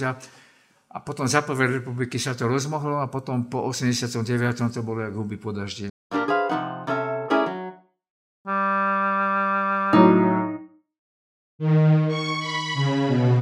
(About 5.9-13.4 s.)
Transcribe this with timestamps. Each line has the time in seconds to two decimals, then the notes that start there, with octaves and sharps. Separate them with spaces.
6.11 A#2 A#3 D4 G4 A#4
6.28 G#4 B4 C5 F5
6.49 C3 F3 B3 D#4 F#5
6.87 C3 C#4 A4 E5
7.30 A3 C#4 E4 G#4 A#4 D5
7.46 F#3
8.48 G3
9.93 A2 F#3 D#4
11.59 D#3
12.08 C#6
12.39 B5
12.74 C#3
13.07 B2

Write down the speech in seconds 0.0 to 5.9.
A, a potom za prvé republiky sa to rozmohlo a potom po 89. to bolo jak huby po daždi.